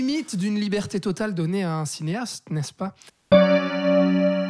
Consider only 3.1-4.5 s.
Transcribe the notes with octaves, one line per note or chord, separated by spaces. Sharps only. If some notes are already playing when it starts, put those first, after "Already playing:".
F#3 C#4 D5